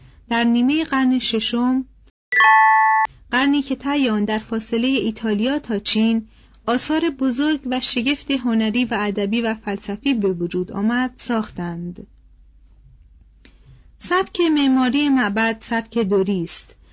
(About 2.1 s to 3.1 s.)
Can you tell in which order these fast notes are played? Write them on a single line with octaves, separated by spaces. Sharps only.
B6 A6 C#6 A5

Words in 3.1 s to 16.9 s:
قرنی که آن در فاصله ایتالیا تا چین آثار بزرگ و شگفت هنری و ادبی و فلسفی به وجود آمد ساختند. سبک معماری معبد سبک دوری است